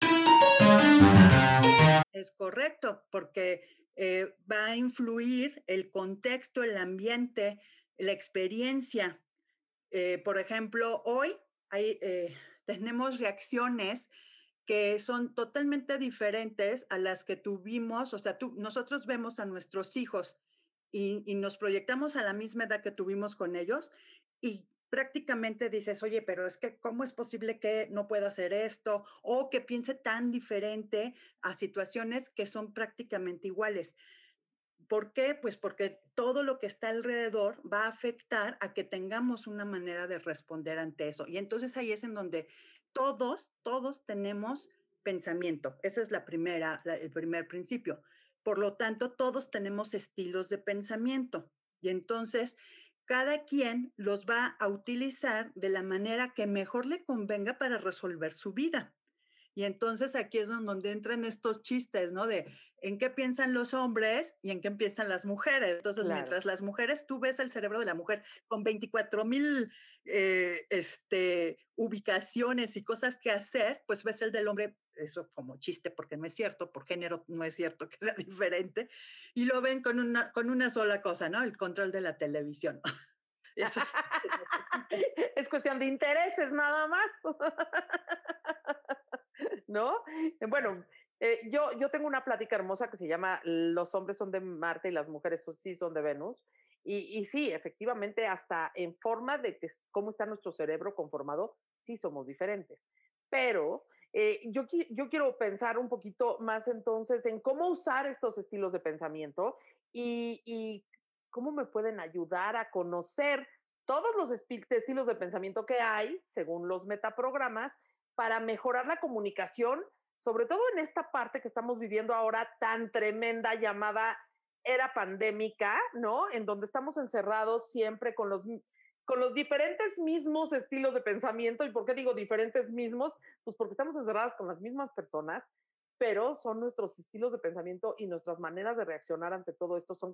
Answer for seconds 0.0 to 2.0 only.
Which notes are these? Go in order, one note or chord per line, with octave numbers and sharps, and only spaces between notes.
E4
A#5
C#5
G#3
D4
G2
F#2
C3
A#4
D#3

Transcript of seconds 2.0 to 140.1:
Es correcto, porque eh, va a influir el contexto, el ambiente, la experiencia. Eh, por ejemplo, hoy eh, tenemos reacciones que son totalmente diferentes a las que tuvimos, o sea, nosotros vemos a nuestros hijos y, y, nos proyectamos a la misma edad que tuvimos con ellos y prácticamente dices, oye, pero es que, ¿cómo es posible que no pueda hacer esto? O que piense tan diferente a situaciones que son prácticamente iguales. ¿Por qué? Pues porque todo lo que está alrededor va a afectar a que tengamos una manera de responder ante eso. Y entonces ahí es en donde todos, todos tenemos pensamiento. Ese es la primera, el primer principio. Por lo tanto, todos tenemos estilos de pensamiento. Y entonces, cada quien los va a utilizar de la manera que mejor le convenga para resolver su vida. Y entonces aquí es donde entran estos chistes, ¿no? De en qué piensan los hombres y en qué piensan las mujeres. Entonces, mientras las mujeres, tú ves el cerebro de la mujer con 24 mil eh, este, ubicaciones y cosas que hacer, pues ves el del hombre, eso como chiste, porque no es cierto, por género no es cierto que sea diferente, y lo ven con una, con una sola cosa, ¿no? El control de la televisión. es cuestión de intereses nada más. ¿no? Bueno, eh, yo, yo tengo una plática hermosa que se llama Los hombres son de Marte y las mujeres sí son de Venus. Y, y sí, efectivamente, hasta en forma de que, cómo está nuestro cerebro conformado, sí somos diferentes. Pero eh, yo, yo quiero pensar un poquito más entonces en cómo usar estos estilos de pensamiento y, y cómo me pueden ayudar a conocer todos los estilos de pensamiento que hay, según los metaprogramas, para mejorar la comunicación, sobre todo en esta parte que estamos viviendo ahora tan tremenda llamada era pandémica, ¿no? En donde estamos encerrados siempre con los, con los diferentes mismos estilos de pensamiento. ¿Y por qué digo diferentes mismos? Pues porque estamos encerradas con las mismas personas, pero son nuestros estilos de pensamiento y nuestras maneras de reaccionar ante todo esto son